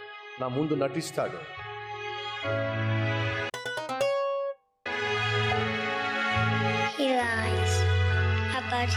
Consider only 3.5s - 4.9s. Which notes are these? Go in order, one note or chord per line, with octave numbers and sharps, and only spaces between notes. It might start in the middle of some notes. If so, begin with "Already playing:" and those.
B4
B4
D#4
C4
C#5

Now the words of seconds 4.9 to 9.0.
He lies about